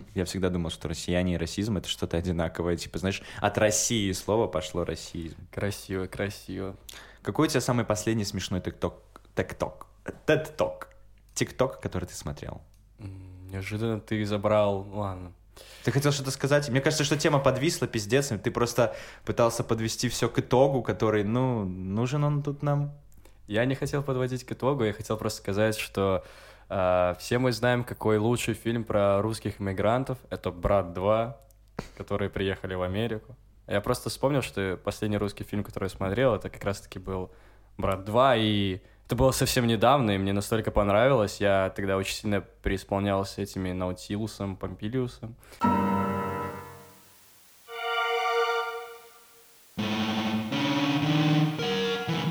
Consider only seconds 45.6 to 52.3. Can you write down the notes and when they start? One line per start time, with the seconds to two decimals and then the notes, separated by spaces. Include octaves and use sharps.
45.61 F#1 G2 A#5 E6
47.65 A#4 F5 F#5 D6 F#6
49.78 G#2 A3
50.52 D3 C#4
51.02 D#3 D4
51.59 A#4 F#5
52.08 C#2 E3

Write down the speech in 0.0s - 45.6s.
Я всегда думал, что россияне и расизм это что-то одинаковое. Типа, знаешь, от России слово пошло расизм. Красиво, красиво. Какой у тебя самый последний смешной тикток. TED Talk. TikTok, который ты смотрел. Неожиданно ты забрал... Ладно. Ты хотел что-то сказать? Мне кажется, что тема подвисла, пиздец. Ты просто пытался подвести все к итогу, который, ну, нужен он тут нам. Я не хотел подводить к итогу, я хотел просто сказать, что э, все мы знаем, какой лучший фильм про русских иммигрантов. Это «Брат 2», которые приехали в Америку. Я просто вспомнил, что последний русский фильм, который я смотрел, это как раз-таки был «Брат 2», и это было совсем недавно, и мне настолько понравилось. Я тогда очень сильно преисполнялся этими Наутилусом, Помпилиусом,